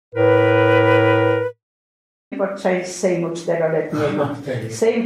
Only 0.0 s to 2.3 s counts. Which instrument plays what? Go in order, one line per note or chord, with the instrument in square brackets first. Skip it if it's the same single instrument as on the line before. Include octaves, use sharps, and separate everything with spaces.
[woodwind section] A2 A#4 B4